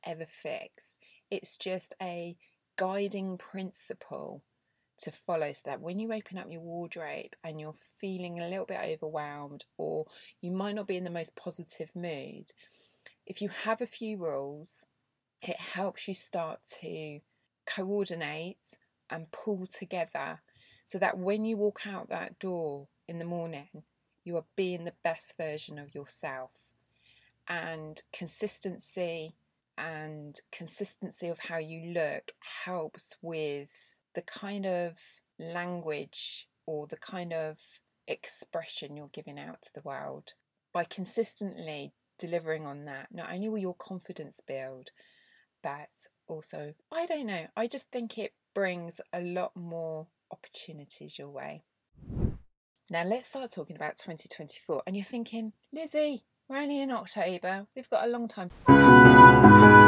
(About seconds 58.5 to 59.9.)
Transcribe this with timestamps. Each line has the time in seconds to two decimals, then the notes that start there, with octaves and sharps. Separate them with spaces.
58.67 C#2 B4
58.86 B2
59.05 C#2
59.24 B2
59.42 G#2 B4
59.62 G#3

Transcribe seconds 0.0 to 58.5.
ever fixed. It's just a guiding principle to follow so that when you open up your wardrobe and you're feeling a little bit overwhelmed or you might not be in the most positive mood, if you have a few rules, it helps you start to coordinate and pull together so that when you walk out that door in the morning, you are being the best version of yourself. And consistency and consistency of how you look helps with the kind of language or the kind of expression you're giving out to the world. By consistently delivering on that, not only will your confidence build, but also, I don't know, I just think it brings a lot more opportunities your way. Now, let's start talking about 2024. And you're thinking, Lizzi, we're only in October. We've got a long time